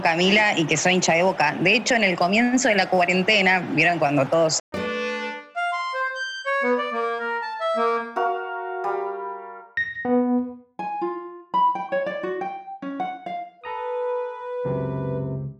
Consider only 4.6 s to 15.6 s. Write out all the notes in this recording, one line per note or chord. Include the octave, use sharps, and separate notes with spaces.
A3 D4 B4 D5
F5
C6
C5
G6
C#5
B3
D5
A#3
A#4
A5
E5
A#3
F#4 A#4 F5
G3
A#6
B3
G#5
F4
B5
G5
C#5
D5
F#4
G5
C#4
F#5
F5
A4 B4 A#5 D#6
C#2 F#2 C3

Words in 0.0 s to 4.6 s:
Camila y que soy hincha de boca. De hecho, en el comienzo de la cuarentena, vieron cuando todos